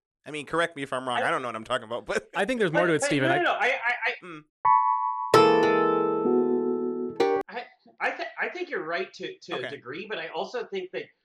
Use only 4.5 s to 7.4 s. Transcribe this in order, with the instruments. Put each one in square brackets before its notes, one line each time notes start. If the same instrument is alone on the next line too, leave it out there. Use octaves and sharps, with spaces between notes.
[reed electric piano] A5 B5 C#6
[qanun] E3 G#3 A#3 [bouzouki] A4
[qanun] G#3
[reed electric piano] B3 F#4
[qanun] D4 G4 C#5 [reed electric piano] A#4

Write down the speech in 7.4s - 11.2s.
I, I, th- I think you're right to to Okay. a degree, but I also think that